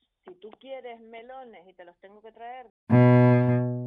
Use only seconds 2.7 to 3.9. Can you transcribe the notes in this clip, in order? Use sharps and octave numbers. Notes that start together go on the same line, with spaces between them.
B2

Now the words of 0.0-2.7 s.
Si tú quieres melones y te los tengo que traer